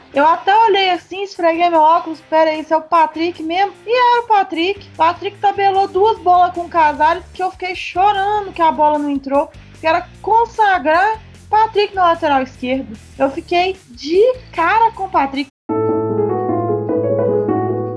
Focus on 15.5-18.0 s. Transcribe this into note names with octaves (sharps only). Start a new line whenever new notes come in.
A2 A4
A2
G#3
G#4
B3 F#4
A2 F4
G#3 G#4
A2 B4
C#5
G#3
B4
G#3
G#4
A2 F#4
B3 F#4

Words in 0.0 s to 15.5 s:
Eu até olhei assim, esfreguei meu óculos. Pera aí, esse é o Patrick mesmo? E era o Patrick. Patrick tabelou duas bolas com o Casares que eu fiquei chorando que a bola não entrou. Que era consagrar Patrick na lateral esquerdo. Eu fiquei de cara com o Patrick.